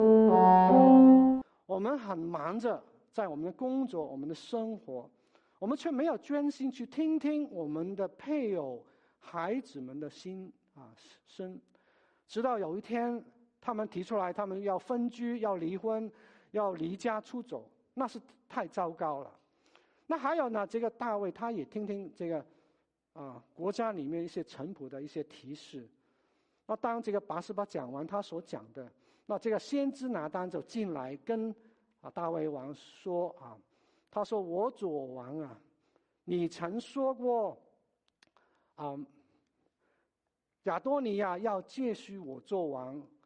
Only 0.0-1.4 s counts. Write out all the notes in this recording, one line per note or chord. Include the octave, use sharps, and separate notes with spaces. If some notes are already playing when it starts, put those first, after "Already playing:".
Already playing: A3
F#3
C4